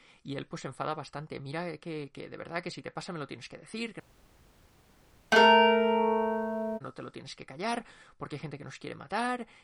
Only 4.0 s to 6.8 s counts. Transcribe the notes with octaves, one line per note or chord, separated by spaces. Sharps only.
A3 A#4